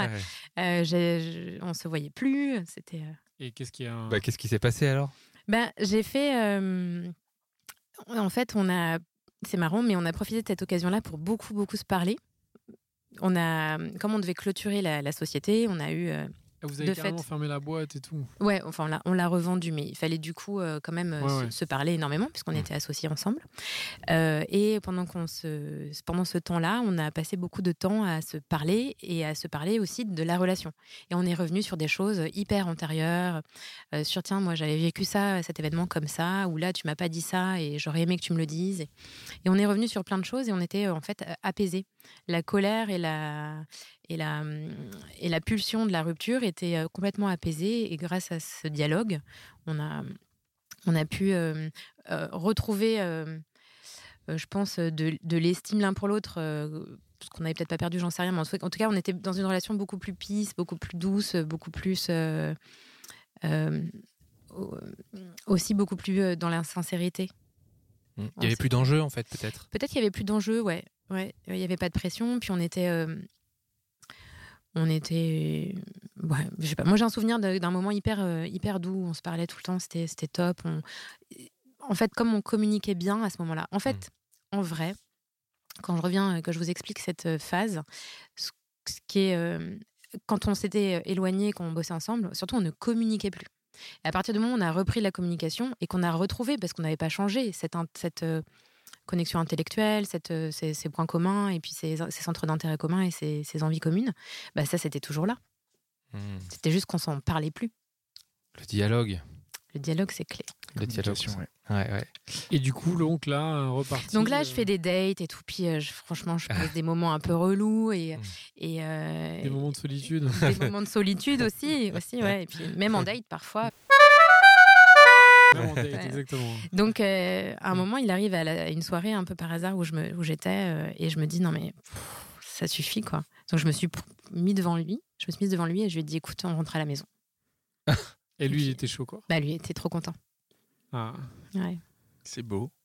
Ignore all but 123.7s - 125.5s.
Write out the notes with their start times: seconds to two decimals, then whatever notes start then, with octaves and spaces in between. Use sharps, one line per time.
123.91 C#5
123.99 D5
124.09 D5
124.19 E5
124.28 F#5
124.42 G5
124.57 F#5
124.66 G5
124.75 F#5
124.86 F#5
124.96 D5
125.06 B4